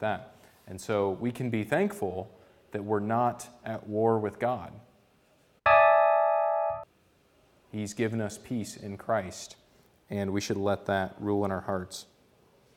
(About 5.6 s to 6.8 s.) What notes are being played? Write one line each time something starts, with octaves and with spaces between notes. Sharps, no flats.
D5 E5 G#5 A5 D6 D#6